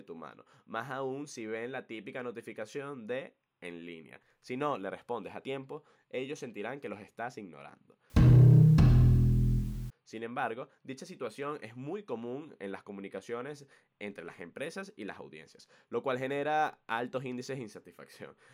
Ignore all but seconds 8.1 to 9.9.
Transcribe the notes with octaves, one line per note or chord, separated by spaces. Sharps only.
B2 D#3
E1